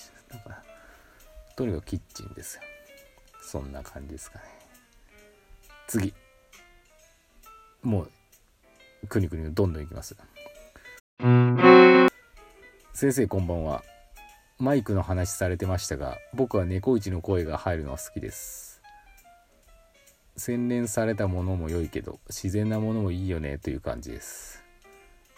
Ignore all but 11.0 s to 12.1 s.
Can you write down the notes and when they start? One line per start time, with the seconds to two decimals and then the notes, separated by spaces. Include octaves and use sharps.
11.21 B2
11.59 F#3 C4 F#4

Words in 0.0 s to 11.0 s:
だからとにかくキッチンですよ。そんな感じですかね。次もうくにくにどんどんいきます。